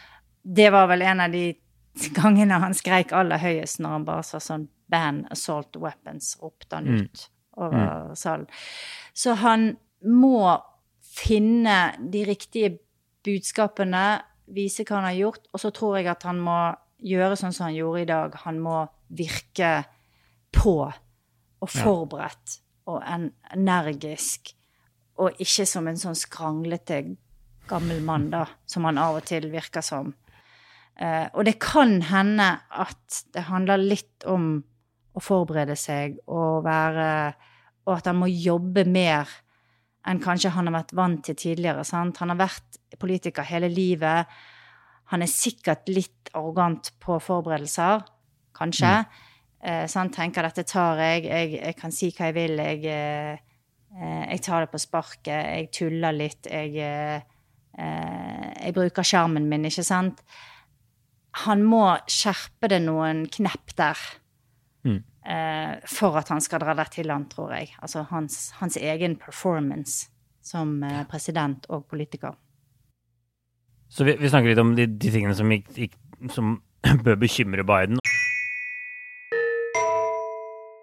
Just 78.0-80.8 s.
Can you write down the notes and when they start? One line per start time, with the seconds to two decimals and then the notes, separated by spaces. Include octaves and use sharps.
78.05 B6 C#7 D#7
79.32 A#4 A6 A#6
79.75 A4 E5 B5 C7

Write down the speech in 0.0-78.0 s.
Det var vel en av de gangene han skreik aller høyest, når han bare sa sånn 'ban assault weapons', ropte han Mm. ut over salen. Så han må finne de riktige budskapene, vise hva han har gjort, og så tror jeg at han må gjøre sånn som han gjorde i dag. Han må virke på og forberedt og en, energisk, og ikke som en sånn skranglete gammel mann, da, som han av og til virker som. Eh, og det kan hende at det handler litt om å forberede seg og være Og at han må jobbe mer enn kanskje han har vært vant til tidligere. Sant? Han har vært politiker hele livet. Han er sikkert litt arrogant på forberedelser, kanskje. Mm. så han tenker dette tar jeg, jeg, jeg kan si hva jeg vil, jeg, eh, eh, jeg tar det på sparket, jeg tuller litt, jeg, eh, eh, jeg bruker skjermen min, ikke sant? Han må skjerpe det noen knepp der. eh, for at han skal dra det til land, tror jeg. Altså hans, hans egen performance som eh, president og politiker. Så vi, vi snakker litt om de, de tingene som, gikk, gikk, som bør bekymre Biden.